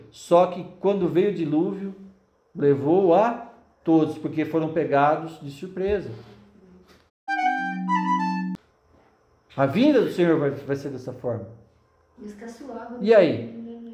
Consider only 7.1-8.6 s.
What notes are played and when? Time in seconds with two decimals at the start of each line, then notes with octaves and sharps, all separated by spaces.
7.28 D#4 G5
7.37 F#5
7.42 C4 G5
7.58 F#3
7.72 F#3
7.88 D#4 B5
7.96 A5
8.03 C4 B5
8.18 F#3 A5
8.33 F#3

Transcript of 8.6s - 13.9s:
A vinda do Senhor vai, vai ser dessa forma. E aí?